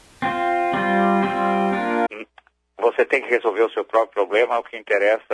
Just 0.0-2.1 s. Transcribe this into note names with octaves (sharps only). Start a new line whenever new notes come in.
C4 F4 C5
G3 C4 F4 C5
G3 C4 F4 C5
A#3 D4 F4 A#4